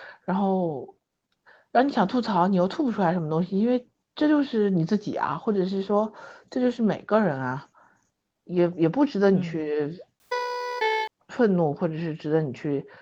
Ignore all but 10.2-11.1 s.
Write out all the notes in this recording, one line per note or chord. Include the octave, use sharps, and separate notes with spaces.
B4
A4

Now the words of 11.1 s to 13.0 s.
愤怒，或者是值得你去